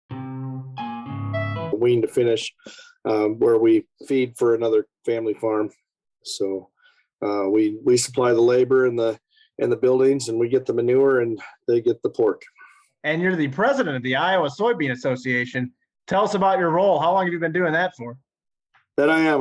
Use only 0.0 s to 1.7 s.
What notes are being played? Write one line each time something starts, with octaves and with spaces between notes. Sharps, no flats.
C3
A#3 G#5
G#2 C#3
E5
E3 B4